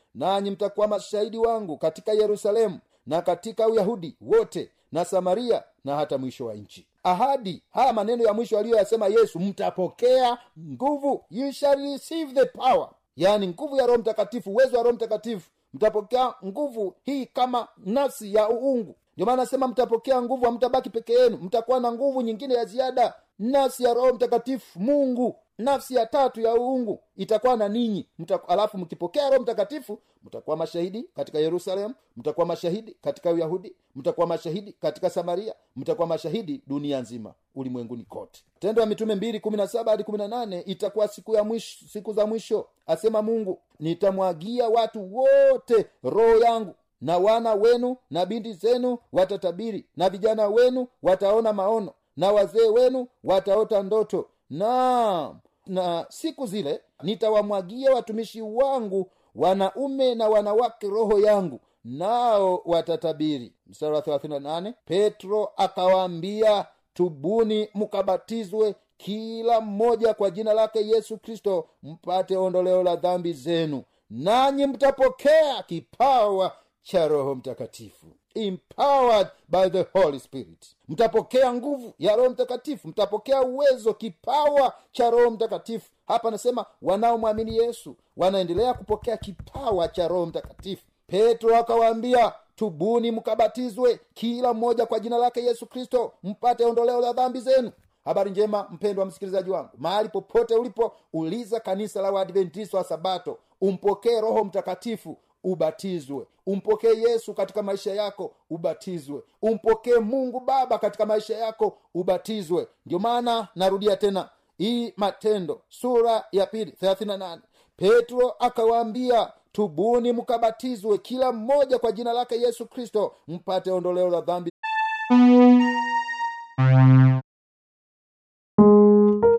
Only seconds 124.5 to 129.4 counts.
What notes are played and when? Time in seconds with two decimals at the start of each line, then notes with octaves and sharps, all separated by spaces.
124.63 A5
125.10 B3
125.59 A#5
126.58 C3
128.58 G#3
129.23 A#4